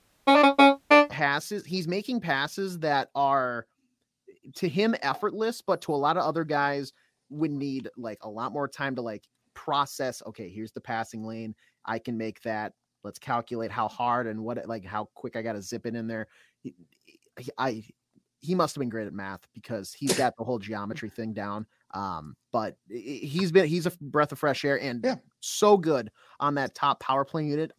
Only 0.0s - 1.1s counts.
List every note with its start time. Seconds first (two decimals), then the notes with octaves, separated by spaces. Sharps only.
0.28 C#4
0.36 D4
0.43 C#4
0.59 C#4
0.91 D4